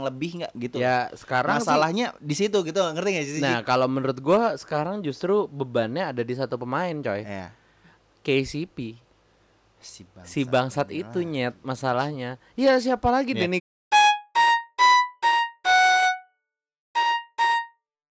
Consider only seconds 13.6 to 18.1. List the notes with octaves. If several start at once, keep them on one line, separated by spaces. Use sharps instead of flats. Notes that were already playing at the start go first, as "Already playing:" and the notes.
G#5
A#5
B5
A#5
F#5
A#5
A#5